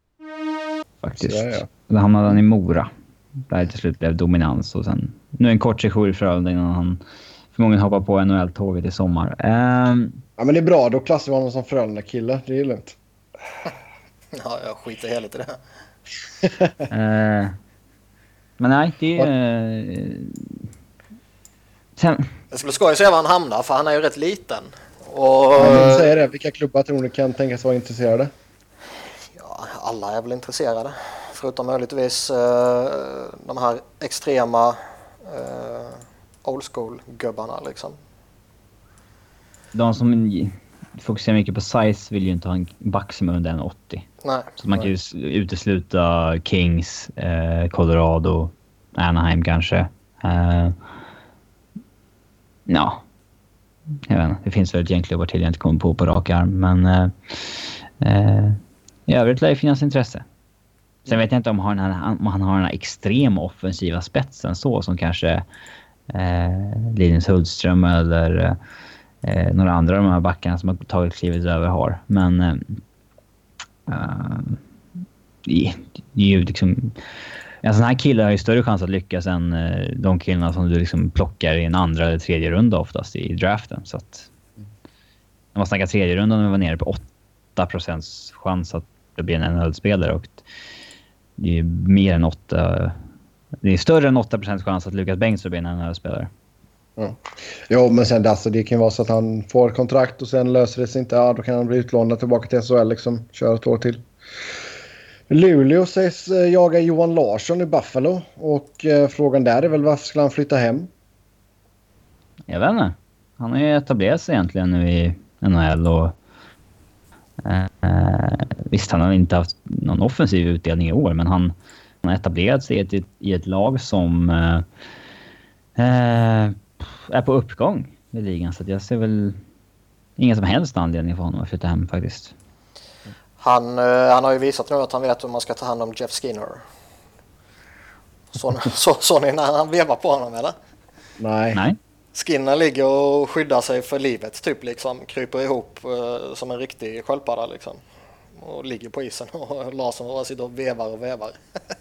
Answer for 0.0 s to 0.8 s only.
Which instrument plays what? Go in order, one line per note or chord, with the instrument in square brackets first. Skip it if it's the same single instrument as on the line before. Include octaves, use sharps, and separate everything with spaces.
[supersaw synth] D#4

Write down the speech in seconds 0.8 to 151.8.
Faktiskt. Så Då hamnade han i Mora. Där det till slut blev dominans och sen... Nu en kort sejour i Frölunda innan han förmodligen hoppar på NHL-tåget i sommar. Um, ja men det är bra, då klassar vi honom som Frölunda-kille. Det är lugnt. ja, jag skiter helt i det uh, men nej, det. Uh, sen... Det skulle skoj att se var han hamnar för han är ju rätt liten. Och... Ja, säger det. Vilka klubbar tror ni kan tänkas vara intresserade? Ja, alla är väl intresserade. Förutom möjligtvis uh, de här extrema uh, old school-gubbarna liksom. De som fokuserar mycket på size vill ju inte ha en back som är under 1,80. Nej. Så man kan ju utesluta Kings, eh, Colorado, Anaheim kanske. Eh, ja, jag vet inte. Det finns väl ett gäng klubbar till jag inte kommer på på rak arm. Men eh, eh, i övrigt lär det finnas intresse. Sen vet jag inte om han, om han har den här extrema offensiva spetsen så som kanske eh, Linus Hultström eller eh, några andra av de här backarna som har tagit klivet över har. Men eh, eh det, det är ju liksom... En sån här kille har ju större chans att lyckas än eh, de killarna som du liksom plockar i en andra eller tredje runda oftast i draften. Så att, när man snackar tredje rundan när vi var nere på 8 procents chans att det blir en NHL-spelare och det är mer än 8... Det är större än 8 procents chans att Lukas Bengtsson blir en NHL-spelare. Mm. Jo, men sen alltså, det kan ju vara så att han får kontrakt och sen löser det sig inte. Ja, då kan han bli utlånad tillbaka till SHL liksom. Köra ett år till. Luleå sägs eh, jaga Johan Larsson i Buffalo. Och eh, frågan där är väl varför skulle han flytta hem? Jag vet inte. Han har ju etablerat sig egentligen nu i NHL och... Eh, eh, visst, han har inte haft någon offensiv utdelning i år, men han, han har etablerat sig i ett, i ett lag som eh, eh, är på uppgång i ligan. Så jag ser väl ingen som helst anledning för honom att flytta hem faktiskt. Han, eh, han har ju visat nu att han vet hur man ska ta hand om Jeff Skinner. Såg så, så ni när han vevar på honom eller? Nej. Nej. Skinner ligger och skyddar sig för livet typ liksom. Kryper ihop uh, som en riktig sköldpadda liksom. Och ligger på isen och Larsson bara sitter och vevar och vevar.